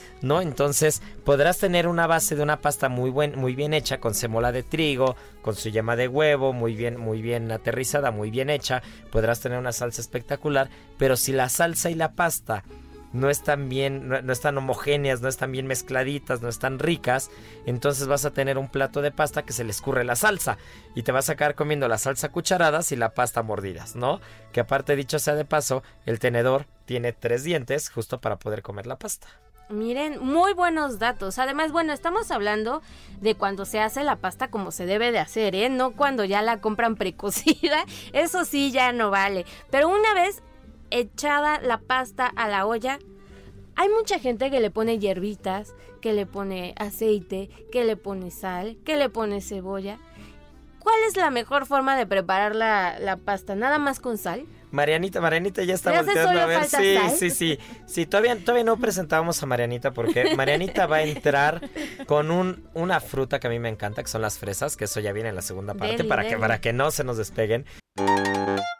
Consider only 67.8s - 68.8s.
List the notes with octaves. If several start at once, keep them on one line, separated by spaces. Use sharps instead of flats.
G2 G#5
A#5
G#5
A#5
G#5
G2
F5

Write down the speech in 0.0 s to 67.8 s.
¿no? Entonces podrás tener una base de una pasta muy, buen, muy bien hecha con semola de trigo, con su yema de huevo, muy bien, muy bien aterrizada, muy bien hecha. Podrás tener una salsa espectacular, pero si la salsa y la pasta no están bien, no, están homogéneas, no están bien mezcladitas, no están ricas, entonces vas a tener un plato de pasta que se le escurre la salsa y te vas a quedar comiendo la salsa cucharadas y la pasta mordidas, ¿no? Que aparte dicho sea de paso, el tenedor tiene tres dientes justo para poder comer la pasta. Miren, muy buenos datos. Además, bueno, estamos hablando de cuando se hace la pasta como se debe de hacer, ¿eh? No cuando ya la compran precocida. Eso sí ya no vale. Pero una vez echada la pasta a la olla, hay mucha gente que le pone hierbitas, que le pone aceite, que le pone sal, que le pone cebolla. ¿Cuál es la mejor forma de preparar la, la pasta? ¿Nada más con sal? Marianita, Marianita ya está volteando a ver. Sí, sí, sí. Sí, todavía, todavía no presentábamos a Marianita porque Marianita va a entrar con un, una fruta que a mí me encanta, que son las fresas, que eso ya viene en la segunda parte para que para que no se nos despeguen.